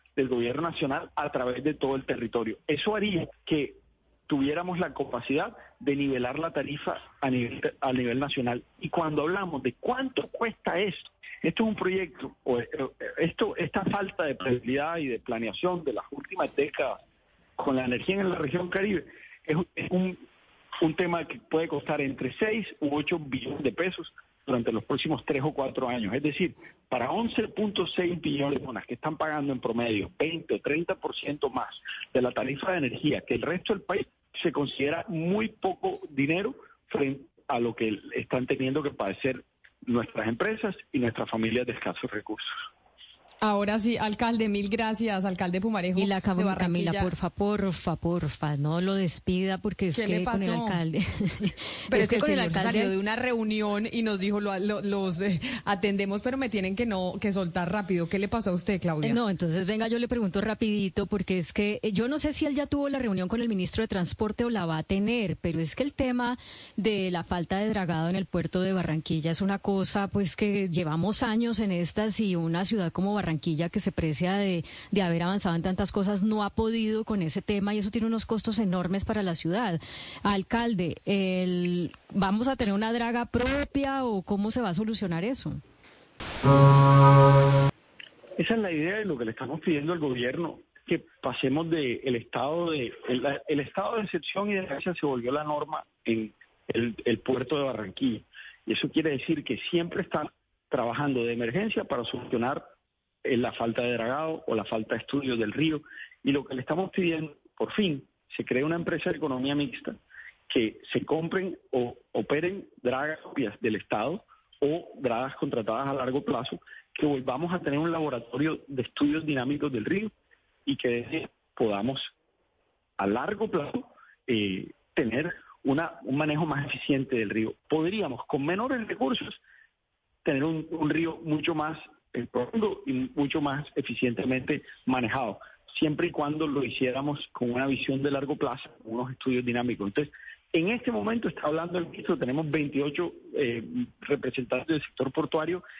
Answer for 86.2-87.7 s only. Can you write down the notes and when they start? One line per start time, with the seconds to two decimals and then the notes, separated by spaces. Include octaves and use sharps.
86.44 C#3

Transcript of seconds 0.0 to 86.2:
del gobierno nacional a través de todo el territorio. Eso haría que tuviéramos la capacidad de nivelar la tarifa a nivel, a nivel nacional. Y cuando hablamos de cuánto cuesta esto, esto es un proyecto, o esto, esta falta de previsibilidad y de planeación de las últimas décadas con la energía en la región Caribe, es, un, un tema que puede costar entre 6 u 8 billones de pesos durante los próximos 3 o 4 años. Es decir, para 11.6 billones de personas que están pagando en promedio 20 o 30% más de la tarifa de energía que el resto del país, se considera muy poco dinero frente a lo que están teniendo que padecer nuestras empresas y nuestras familias de escasos recursos. Ahora sí, alcalde, mil gracias, alcalde Pumarejo. Y la Camila, porfa, porfa, porfa, no lo despida porque es que con el alcalde. Pero es, que, con el alcalde salió de una reunión y nos dijo, los eh, atendemos, pero me tienen que no que soltar rápido. ¿Qué le pasó a usted, Claudia? No, entonces venga, yo le pregunto rapidito porque es que eh, yo no sé si él ya tuvo la reunión con el ministro de Transporte o la va a tener, pero es que el tema de la falta de dragado en el puerto de Barranquilla es una cosa pues que llevamos años en estas y una ciudad como Barranquilla Barranquilla, que se precia de, de haber avanzado en tantas cosas, no ha podido con ese tema y eso tiene unos costos enormes para la ciudad. Alcalde, el, ¿vamos a tener una draga propia o cómo se va a solucionar eso?